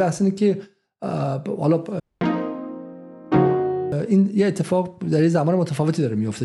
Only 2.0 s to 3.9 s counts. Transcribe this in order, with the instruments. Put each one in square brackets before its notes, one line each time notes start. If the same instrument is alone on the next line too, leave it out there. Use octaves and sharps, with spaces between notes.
[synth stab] F3 A#3 D#4 [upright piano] C4
[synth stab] F2 C#3 F3 A#3 D#4 [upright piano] F#4